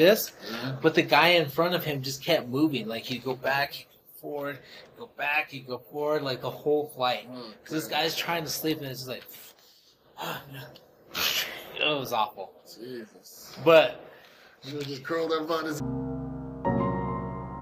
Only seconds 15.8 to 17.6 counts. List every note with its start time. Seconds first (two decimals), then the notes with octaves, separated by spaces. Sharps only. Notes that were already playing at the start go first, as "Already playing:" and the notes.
Already playing: C2 C3 D#3 A#3
16.65 C2 A#2 F#3 A#3 C#4 A#5
16.80 C6
16.94 A#5
17.08 C6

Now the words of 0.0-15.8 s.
this, but the guy in front of him just kept moving. Like he'd go back, he'd go forward, he'd go back, he'd go forward, like the whole flight. Oh, Because this guy's trying to sleep and it's just like, it was awful. Jesus. But He was just curled up on his